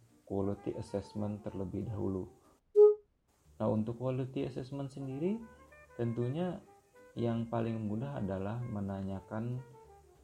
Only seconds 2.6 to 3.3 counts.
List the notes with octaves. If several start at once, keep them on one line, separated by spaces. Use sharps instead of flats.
G#4